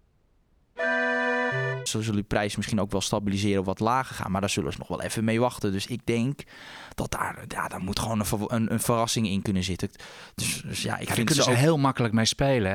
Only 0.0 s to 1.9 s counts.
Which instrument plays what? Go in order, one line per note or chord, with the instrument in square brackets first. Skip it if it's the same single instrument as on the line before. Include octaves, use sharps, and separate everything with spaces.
[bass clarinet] B3 [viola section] B4 [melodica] D5 [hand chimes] E5 G6
[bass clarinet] C3